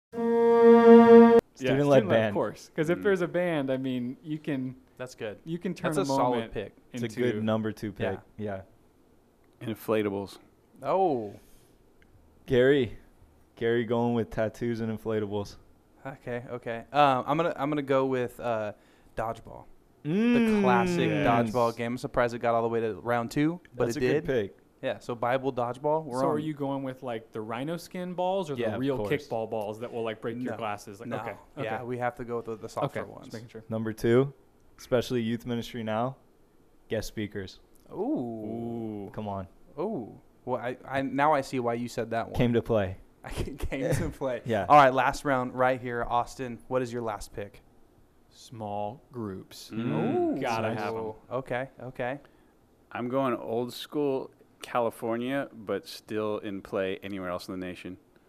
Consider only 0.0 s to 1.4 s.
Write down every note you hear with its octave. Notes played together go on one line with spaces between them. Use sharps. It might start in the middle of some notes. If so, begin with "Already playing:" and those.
A#3